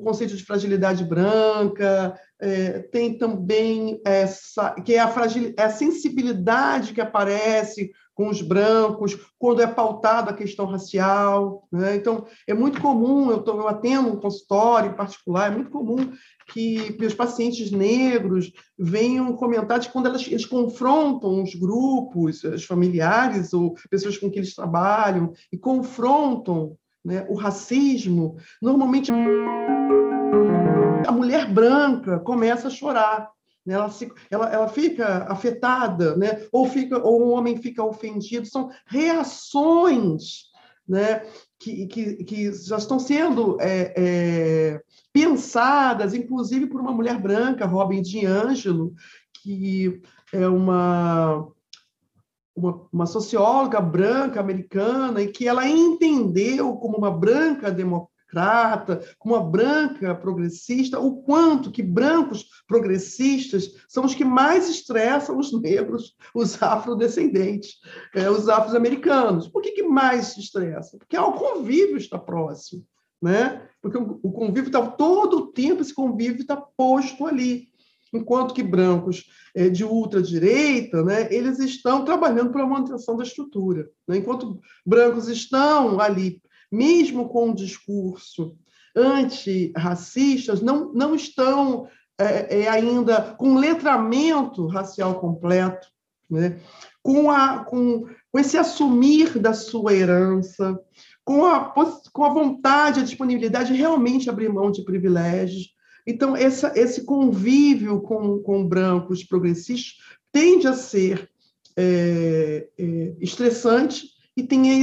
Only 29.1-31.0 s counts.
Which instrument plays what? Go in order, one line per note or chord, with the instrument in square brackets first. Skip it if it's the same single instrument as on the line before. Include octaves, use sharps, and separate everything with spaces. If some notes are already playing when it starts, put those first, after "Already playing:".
Already playing: [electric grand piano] A#3
[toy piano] G#4
F4
C#4
G#4
C#4
[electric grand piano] G#3 [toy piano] G#4
[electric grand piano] F3
[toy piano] F5
[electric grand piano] D#3
[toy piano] G#4
[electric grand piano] D#3